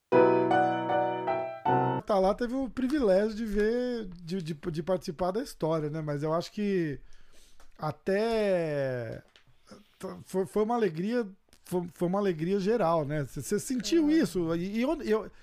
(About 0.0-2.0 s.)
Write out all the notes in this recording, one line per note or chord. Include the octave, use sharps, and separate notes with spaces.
B2 F#3 B3 E4 G4 B4
D5 F#5
D5 F#5
E5 G5
C2 B2 F#3 C4 F#5 A5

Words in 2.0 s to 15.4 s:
que tá lá teve o privilégio de ver, de, de, de participar da história, né? Mas eu acho que até. Foi, foi uma alegria. Foi, foi uma alegria geral, né? Você sentiu isso. E eu, eu,